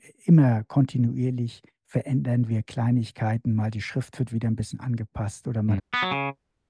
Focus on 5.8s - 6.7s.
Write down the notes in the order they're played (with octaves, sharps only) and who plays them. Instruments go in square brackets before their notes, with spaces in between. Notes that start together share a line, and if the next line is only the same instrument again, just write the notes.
[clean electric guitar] B3
F#3
C#3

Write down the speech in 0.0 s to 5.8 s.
immer kontinuierlich verändern wir Kleinigkeiten, mal die Schrift wird wieder ein bisschen angepasst oder mal mhm.